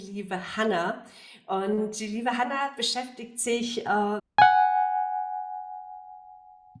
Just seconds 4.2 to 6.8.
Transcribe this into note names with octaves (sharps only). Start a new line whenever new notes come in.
F#5 G#5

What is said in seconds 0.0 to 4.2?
liebe Hanna. Und die liebe Hanna beschäftigt sich äh,